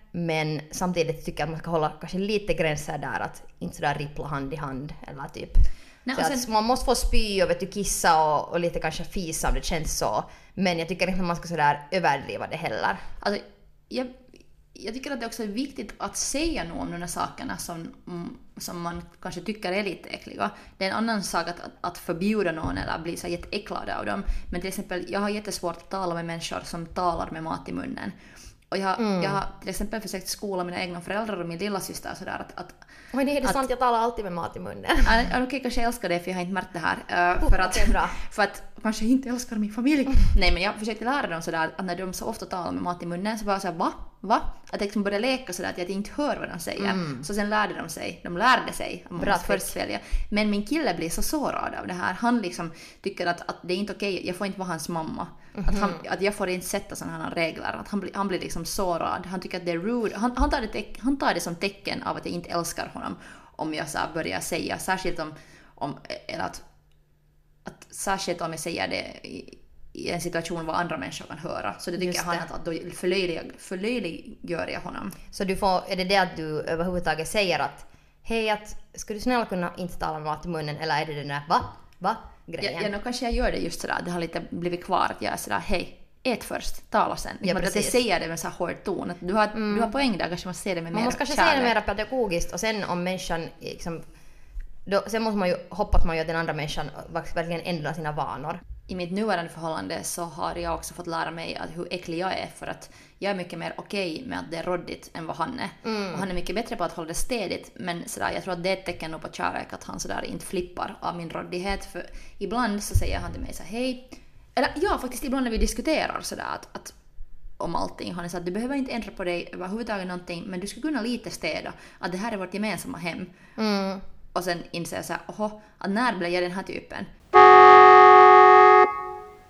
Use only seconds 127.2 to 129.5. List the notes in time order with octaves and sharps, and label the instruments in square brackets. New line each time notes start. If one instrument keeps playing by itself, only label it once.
[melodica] F#4 G#4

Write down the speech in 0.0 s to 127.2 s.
Men samtidigt tycker jag att man ska hålla kanske lite gränser där att inte sådär rippla hand i hand eller typ. Nej, och att sen- man måste få spy och vet du, kissa och, och lite kanske fisa om det känns så. Men jag tycker inte att man ska sådär överdriva det heller. Alltså, jag, jag tycker att det också är viktigt att säga något om de här sakerna som, mm, som man kanske tycker är lite äckliga. Det är en annan sak att, att, att förbjuda någon eller bli så jätteäcklad av dem. Men till exempel, jag har jättesvårt att tala med människor som talar med mat i munnen. Och jag, jag har till exempel försökt skola mina egna föräldrar och min lillasyster sådär att, att Oj, det är Att- sant, jag talar alltid med mat i munnen. Okej, kanske jag älskar det för jag har inte märkt det här. eh, för, att, bra. för att kanske inte älskar min familj. Nej men jag försökte lära dem sådär att när de så ofta talar med mat i munnen så var jag såhär va? Va? Att liksom började leka sådär att jag inte hör vad de säger. Så sen lärde de sig, de lärde sig att man Bra måste först svälja. Men min kille blir så sårad av det här. Han liksom tycker att, att det är inte okej, jag får inte vara hans mamma. Att, han, att jag får inte sätta sådana här regler. Att han, han blir liksom sårad. Han tycker att det är rude. Han, han, tar det, han tar det som tecken av att jag inte älskar honom. Om jag så börjar säga, särskilt om, om eller att, att särskilt om jag säger det i, i en situation vad andra människor kan höra. Så det tycker Just han det. att, då förlöjlig, förlöjliggör jag honom. Så du får, är det det att du överhuvudtaget säger att hej, att, skulle du snälla kunna inte tala med mat i munnen eller är det den där va? Va? grejen? Ja, ja, nu kanske jag gör det just sådär, det har lite blivit kvar att jag är sådär hej, ät först, tala sen. Ja, att jag. Mm. säger det med så här hård ton. Du, har, du har poäng där, kanske man ser det med Man mer måste kanske säga det kärlek. mer pedagogiskt och sen om människan liksom, då, sen måste man ju hoppas man ju att den andra människan verkligen ändrar sina vanor. I mitt nuvarande förhållande så har jag också fått lära mig att hur äcklig jag är för att jag är mycket mer okej med att det är råddigt än vad han är. Mm. Och han är mycket bättre på att hålla det städigt men sådär, jag tror att det är ett tecken nog på kärlek att han sådär inte flippar av min råddighet för ibland så säger han till mig så här, hej eller ja, faktiskt ibland när vi diskuterar sådär att, att om allting. Han så att du behöver inte ändra på dig överhuvudtaget någonting men du skulle kunna lite städa. Att det här är vårt gemensamma hem. Och sen inser jag så här, oho, att när blev jag den här typen?